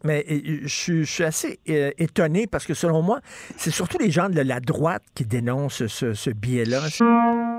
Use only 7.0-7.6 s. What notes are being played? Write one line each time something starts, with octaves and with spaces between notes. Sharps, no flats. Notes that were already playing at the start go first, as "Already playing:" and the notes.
Already playing: A#3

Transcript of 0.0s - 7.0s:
mais je, suis assez étonné parce que selon moi, c'est surtout les gens de la droite qui dénoncent ce, biais-là.